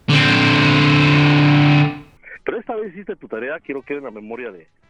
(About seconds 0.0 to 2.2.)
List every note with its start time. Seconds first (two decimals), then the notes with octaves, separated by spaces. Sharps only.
0.10 D3 C4